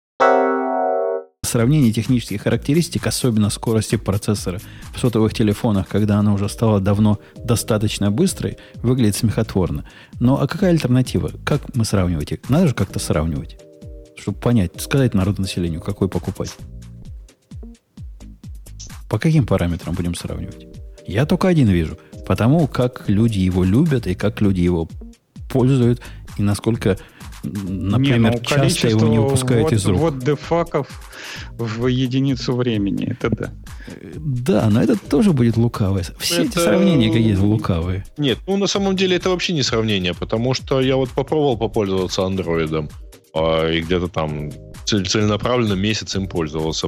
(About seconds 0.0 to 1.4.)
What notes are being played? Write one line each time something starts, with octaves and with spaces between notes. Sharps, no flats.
C4 G4 A#4 C#5 E5 F#5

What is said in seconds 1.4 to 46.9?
сравнение технических характеристик, особенно скорости процессора в сотовых телефонах, когда она уже стала давно достаточно быстрой, выглядит смехотворно. Но а какая альтернатива? Как мы сравнивать их? Надо же как-то сравнивать, чтобы понять, сказать народу населению, какой покупать. По каким параметрам будем сравнивать? Я только один вижу. Потому как люди его любят и как люди его пользуют, и насколько например, не, ну, часто его не выпускают вот, из рук. Вот дефаков в единицу времени, это да. Да, но это тоже будет лукавое. Все это... эти сравнения какие то лукавые. Нет, ну на самом деле это вообще не сравнение, потому что я вот попробовал попользоваться андроидом, а, и где-то там целенаправленно месяц им пользовался.